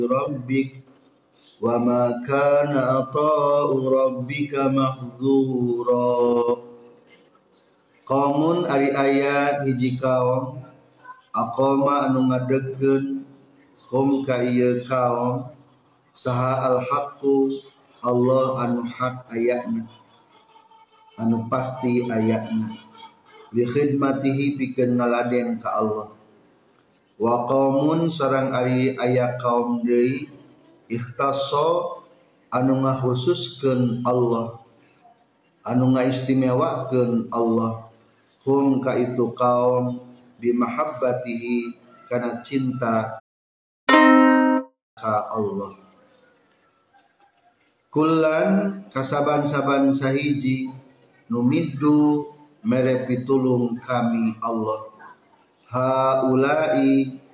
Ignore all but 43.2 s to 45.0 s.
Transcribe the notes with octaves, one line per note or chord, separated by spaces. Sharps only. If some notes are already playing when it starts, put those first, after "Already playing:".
C4 D#4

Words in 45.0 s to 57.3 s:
ka Allah. Kullan kasaban-saban sahiji numiddu mere pitulung kami Allah. Haulai